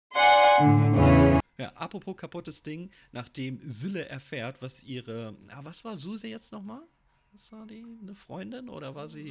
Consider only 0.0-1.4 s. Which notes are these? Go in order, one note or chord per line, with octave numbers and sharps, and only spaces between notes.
D5 F#5 G#5 C6
A2 D3
E2 C#3 E3 C#4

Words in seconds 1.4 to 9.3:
Ja, apropos kaputtes Ding, nachdem Sille erfährt, was ihre, ah, was war Suse jetzt nochmal? Was war die, eine Freundin oder war sie?